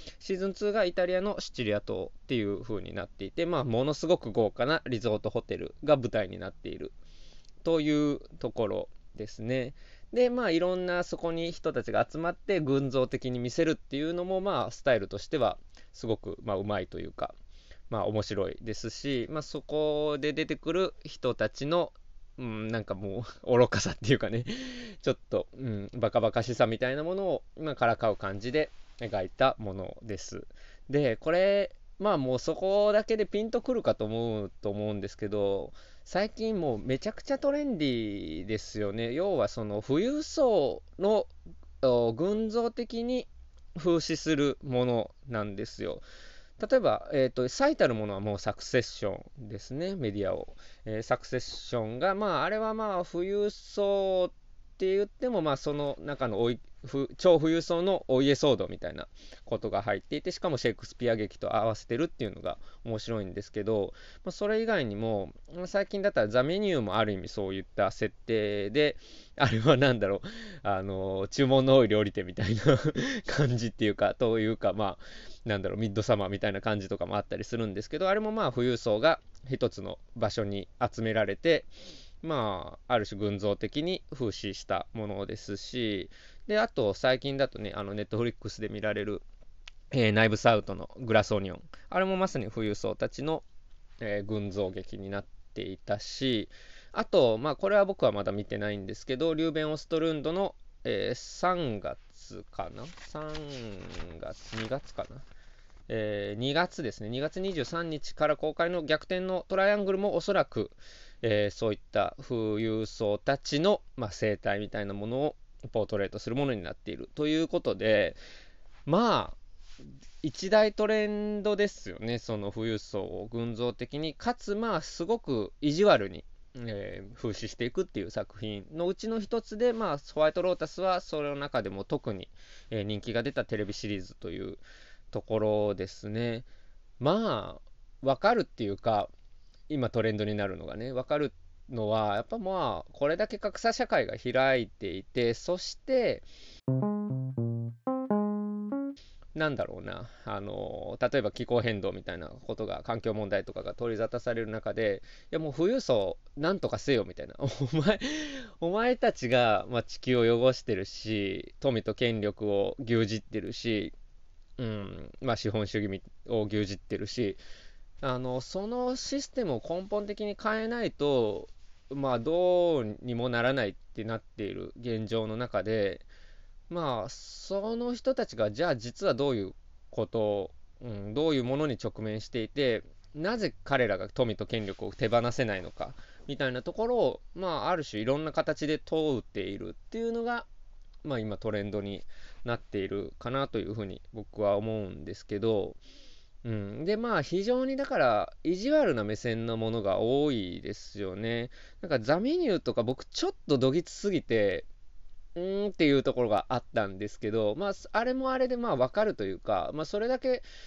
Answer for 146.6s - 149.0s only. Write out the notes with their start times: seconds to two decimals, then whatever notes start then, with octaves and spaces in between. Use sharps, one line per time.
146.68 C3
146.82 G#3
147.10 C3
147.38 A#2
147.87 C4
148.11 G#3
148.72 C#4